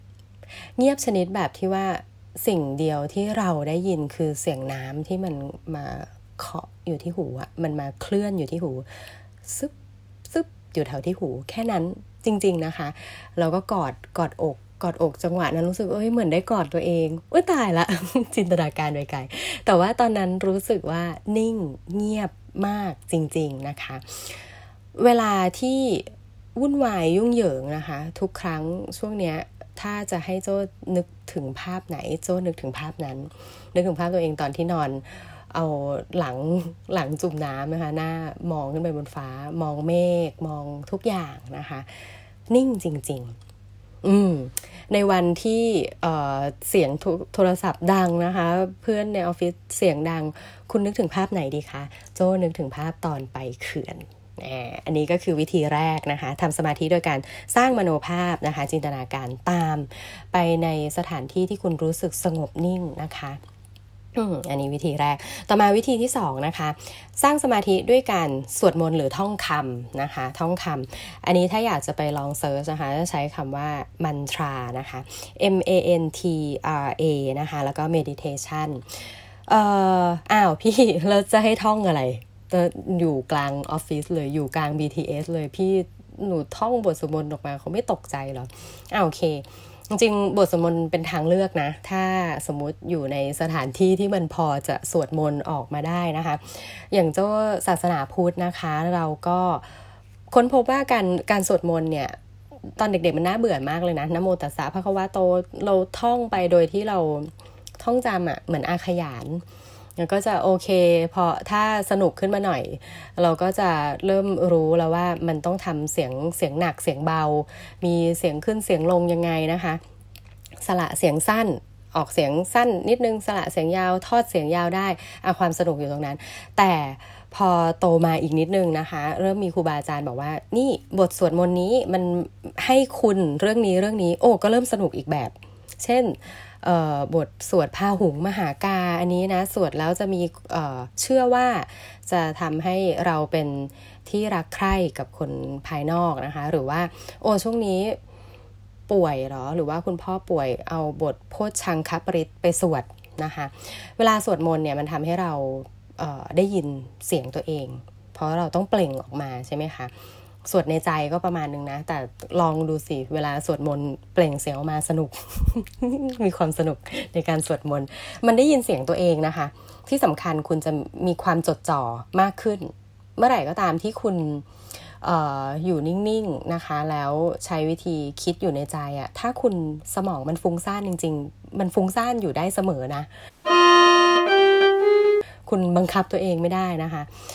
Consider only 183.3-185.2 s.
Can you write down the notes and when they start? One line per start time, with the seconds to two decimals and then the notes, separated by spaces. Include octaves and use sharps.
183.47 F4 D#5
184.28 G4 G5
184.81 G#4